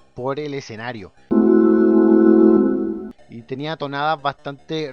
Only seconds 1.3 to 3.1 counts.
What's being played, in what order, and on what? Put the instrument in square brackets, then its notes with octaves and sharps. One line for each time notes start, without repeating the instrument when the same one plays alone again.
[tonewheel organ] G#3 A3 C4 E4 F#4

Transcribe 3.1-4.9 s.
y tenía tonadas bastante